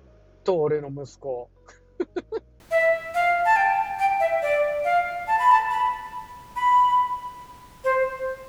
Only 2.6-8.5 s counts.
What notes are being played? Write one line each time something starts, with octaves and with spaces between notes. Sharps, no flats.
E5
F5
A5
G5
G5
E5
D5
F5
A5
B5
A5
B5
B5
C5